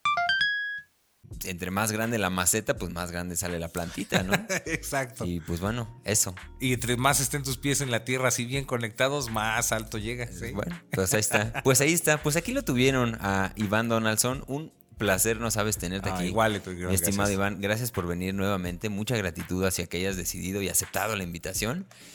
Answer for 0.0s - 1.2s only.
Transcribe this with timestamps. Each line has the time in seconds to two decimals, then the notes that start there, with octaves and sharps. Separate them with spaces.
0.05 D6
0.17 F5
0.29 G6
0.41 G#6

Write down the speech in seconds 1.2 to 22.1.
entre más grande la maceta, pues más grande sale la plantita, ¿no? Exacto. Y pues bueno, eso. Y entre más estén tus pies en la tierra así bien conectados, más alto llega. Bueno, pues ahí está. Pues ahí está. Pues aquí lo tuvieron a Iván Donaldson, un placer, no sabes, tenerte ah, aquí. Igual, estimado Iván, gracias por venir nuevamente. Mucha gratitud hacia que hayas decidido y aceptado la invitación.